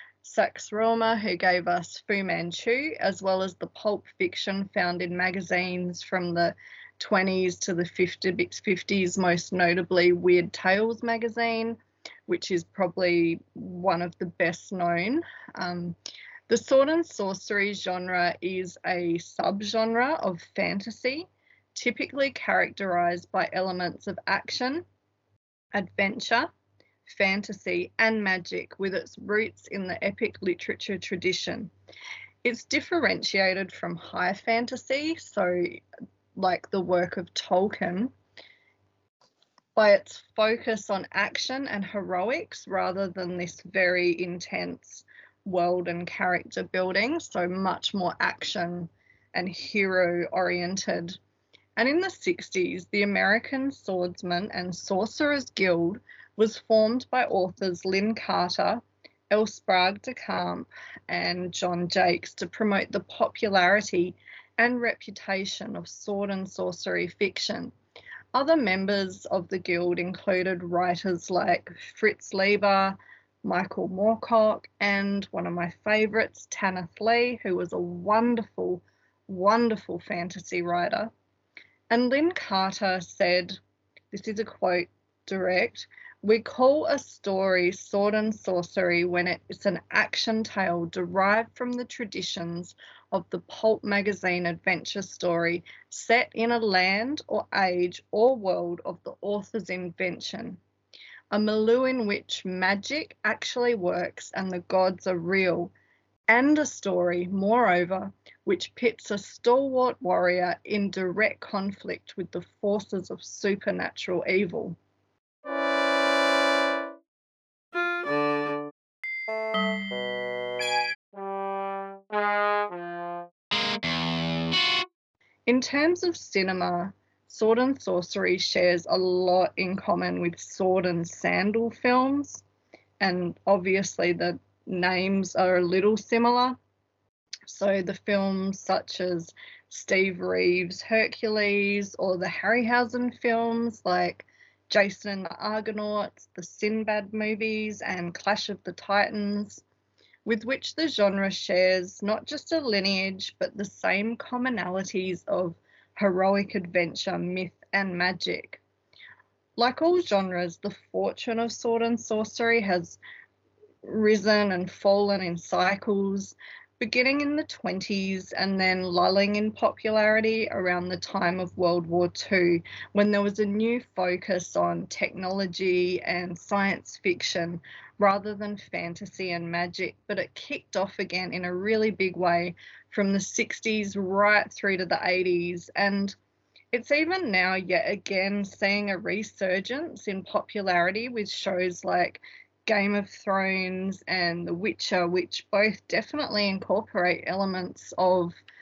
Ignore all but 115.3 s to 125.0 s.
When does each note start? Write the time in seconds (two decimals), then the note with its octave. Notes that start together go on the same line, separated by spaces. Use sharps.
115.46 C#4 E4 B4 C5 D5
117.74 F4
118.06 D3 D5
119.04 C7
119.28 A3
119.54 G3 B6 G7
119.91 B2
120.59 G#5 D7
121.14 G3
122.12 G#3
122.70 F3
123.52 G#3 A#3
123.84 E2
124.53 F4 F#4